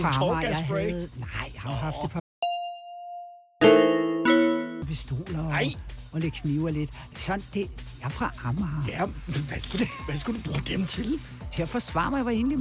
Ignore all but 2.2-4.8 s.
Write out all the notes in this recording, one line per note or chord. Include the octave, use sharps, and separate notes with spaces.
F5
E3 A3 D#4 A#4 C5
B3 E4 C#5